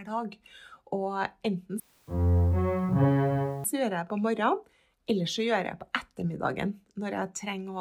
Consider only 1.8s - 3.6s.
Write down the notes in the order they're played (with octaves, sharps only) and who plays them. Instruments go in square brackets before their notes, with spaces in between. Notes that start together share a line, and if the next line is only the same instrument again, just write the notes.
[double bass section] F2
F#3
C#3